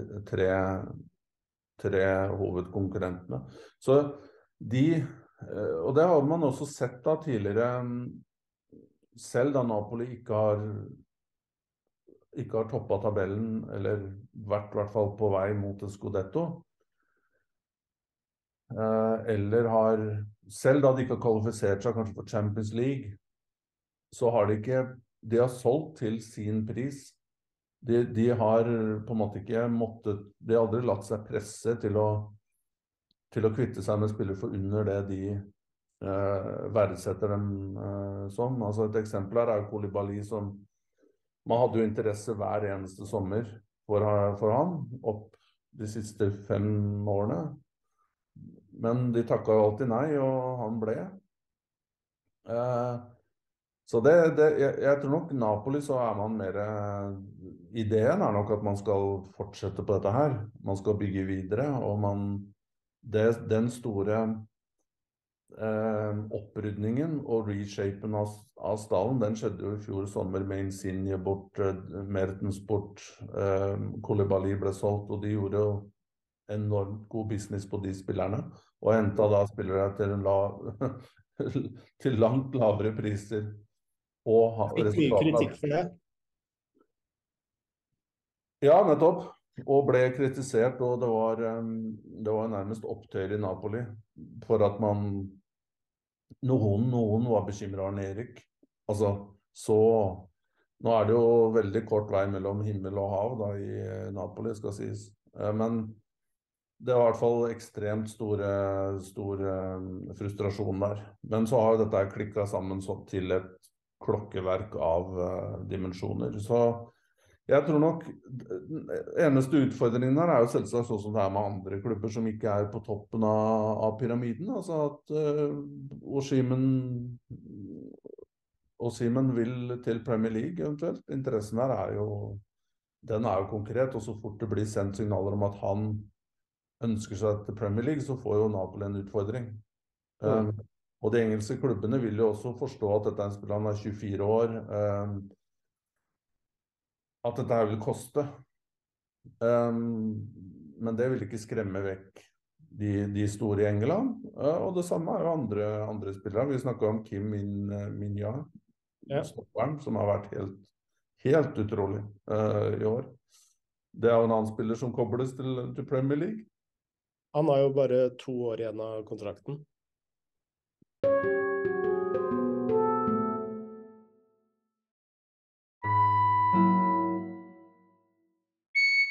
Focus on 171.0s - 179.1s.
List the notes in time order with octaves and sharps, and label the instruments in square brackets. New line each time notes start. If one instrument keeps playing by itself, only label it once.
[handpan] C#5
G4
F#4
G#4
C5
B3
A4
A3
[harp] G#2 [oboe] B5
[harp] F#3 A#3 E4
[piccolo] C#7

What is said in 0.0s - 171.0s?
tre, tre hovedkonkurrentene. Så de eh, Og det har man også sett da tidligere, selv da Napoli ikke har ikke har toppa tabellen, eller vært i hvert fall på vei mot en scudetto. Eh, eller har Selv da de ikke har kvalifisert seg kanskje for Champions League, så har de ikke de har solgt til sin pris. De, de, har på en måte ikke måttet De har aldri latt seg presse til å, til å kvitte seg med spillere for under det de eh, verdsetter dem eh, som. Altså et eksempel her er Kolibali som Man hadde jo interesse hver eneste sommer for, for han opp de siste fem årene. Men de takka alltid nei, og han ble. Eh, så det, det jeg, jeg, tror nok Napoli så er man mer Ideen er nok at man skal fortsette på dette her. Man skal bygge videre. Og man det, Den store eh, opprydningen og reshapen av, av, stallen, den skjedde jo i fjor sommer med Insigne bort, eh, Mertens bort, eh, Kolibali ble solgt, og de gjorde jo enormt god business på de spillerne. Og henta da spillere til, la, til langt lavere priser og ha Fikk mye kritikk for det? Ja, nettopp. Og ble kritisert, og det var, det var nærmest opptøyer i Napoli for at man Noen, noen var bekymra av Erik. Altså, så Nå er det jo veldig kort vei mellom himmel og hav da, i Napoli, skal sies. Eh, men det var i hvert fall ekstremt store, store frustrasjon der. Men så har jo dette klikka sammen til et klokkeverk av uh, dimensjoner. Så Jeg tror nok eneste utfordringen her er jo selvsagt sånn som det er med andre klubber som ikke er på toppen av, av pyramiden. Altså at uh, Oshimen Oshimen vil til Premier League eventuelt. Interessen her er jo den er jo konkret. Og så fort det blir sendt signaler om at han ønsker seg til Premier League, så får jo Napoli en utfordring. Mm. Um, og de engelske klubbene vil jo også forstå at dette er en spiller han er 24 år. Um, at dette her vil koste. Um, men det vil ikke skremme vekk de, de store i England. Uh, og det samme er jo andre, andre spillere. Vi snakka om Kim Min, Minja, ja. stopperen, som har vært helt, helt utrolig uh, i år. Det er jo en annen spiller som kobles til, til Premier League. Han har jo bare to år igjen av kontrakten.